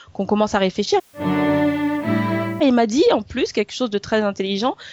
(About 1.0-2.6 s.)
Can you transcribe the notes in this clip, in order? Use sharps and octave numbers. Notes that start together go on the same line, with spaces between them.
F#2 D3 F#3 D4
A2 G3 E4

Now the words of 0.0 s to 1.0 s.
qu'on commence à réfléchir.